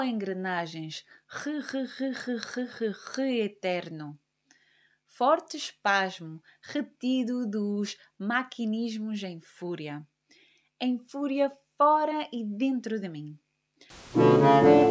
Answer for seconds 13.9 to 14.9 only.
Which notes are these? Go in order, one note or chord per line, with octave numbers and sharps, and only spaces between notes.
B2 D3 F3 A3 C#4
C#3
A2 D3 F3 A3 C#4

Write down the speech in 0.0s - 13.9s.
oh, engrenagens, re, re, re, re, re, re, re eterno forte espasmo retido dos maquinismos em fúria, em fúria fora e dentro de mim.